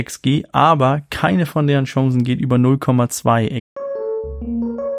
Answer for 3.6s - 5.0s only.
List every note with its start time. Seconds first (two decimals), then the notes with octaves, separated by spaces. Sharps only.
3.76 C#5
3.95 A4
4.24 C#2
4.42 A#3
4.62 A#4
4.78 C#5